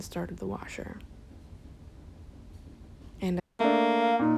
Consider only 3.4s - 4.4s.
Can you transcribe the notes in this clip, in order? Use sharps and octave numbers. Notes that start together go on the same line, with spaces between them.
A3 A#3 D4
F5
A#2 D#4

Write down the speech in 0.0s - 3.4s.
started the washer. And